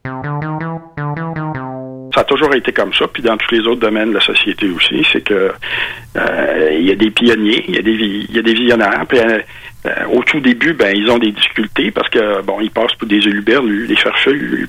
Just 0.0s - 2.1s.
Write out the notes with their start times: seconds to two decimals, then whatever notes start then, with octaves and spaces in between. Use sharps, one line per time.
0.05 C3
0.24 D3
0.42 D#3
0.60 E3
0.97 D3
1.17 E3
1.36 D#3
1.55 C3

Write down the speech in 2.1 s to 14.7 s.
Ça a toujours été comme ça. Puis dans tous les autres domaines de la société aussi, c'est que euh, il y a des pionniers, il y a des y a des visionnaires. Puis euh, au tout début, ben ils ont des difficultés parce que bon, ils passent pour des éluberlus, des farfelus.